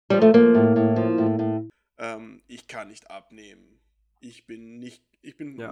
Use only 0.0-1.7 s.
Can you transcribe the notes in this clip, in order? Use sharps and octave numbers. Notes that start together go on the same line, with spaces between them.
F3 G3
A3
F3 A#3
A2
A2
F3
A2
A2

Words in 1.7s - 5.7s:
Ähm, ich kann nicht abnehmen ich bin nicht, ich bin ja.